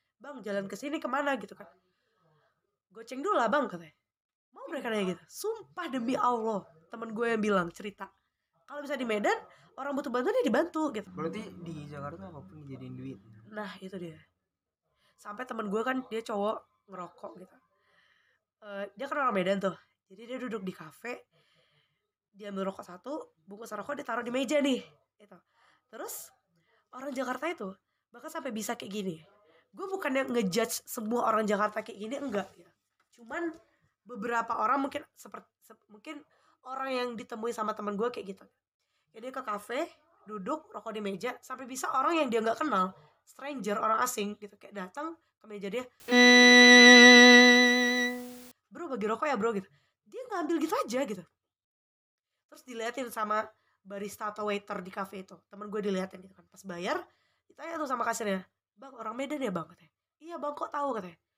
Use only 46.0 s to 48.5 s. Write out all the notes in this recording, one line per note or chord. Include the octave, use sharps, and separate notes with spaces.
B3 B6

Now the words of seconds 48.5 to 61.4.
bro bagi rokok ya bro gitu. Dia ngambil gitu aja gitu. Terus diliatin sama barista atau waiter di kafe itu. Temen gue diliatin gitu kan pas bayar ditanya tuh sama kasirnya bang orang Medan ya bang? katanya. Iya bang kok tahu? katanya.